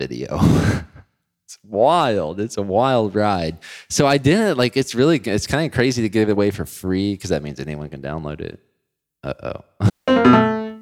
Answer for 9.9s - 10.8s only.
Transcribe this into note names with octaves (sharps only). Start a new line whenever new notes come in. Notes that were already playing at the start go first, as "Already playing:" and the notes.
C4
A#3
B2
A3